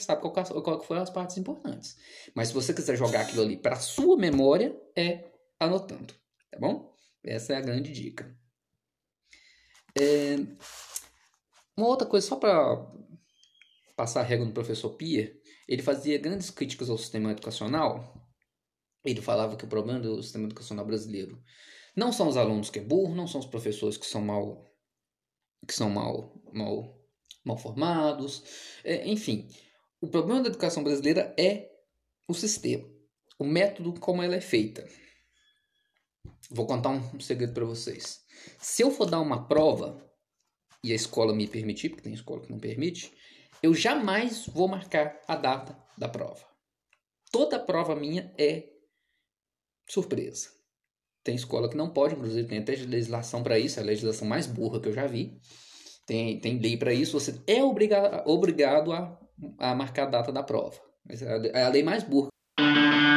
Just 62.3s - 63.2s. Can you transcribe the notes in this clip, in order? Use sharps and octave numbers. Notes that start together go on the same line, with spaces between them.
D3
D3
D3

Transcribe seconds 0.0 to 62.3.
sabe qual, qual foram as partes importantes. Mas se você quiser jogar aquilo ali para sua memória, é anotando. Tá bom? Essa é a grande dica. É... Uma outra coisa, só para passar a regra no professor Pia, ele fazia grandes críticas ao sistema educacional. Ele falava que o problema do sistema educacional brasileiro não são os alunos que é burro, não são os professores que são mal que são mal mal, mal formados, é, enfim. O problema da educação brasileira é o sistema, o método como ela é feita. Vou contar um segredo para vocês. Se eu for dar uma prova e a escola me permitir, porque tem escola que não permite, eu jamais vou marcar a data da prova. Toda prova minha é surpresa. Tem escola que não pode, inclusive tem até legislação para isso, é a legislação mais burra que eu já vi. Tem, tem lei para isso, você é obrigado, obrigado a, a marcar a data da prova. É a lei mais burra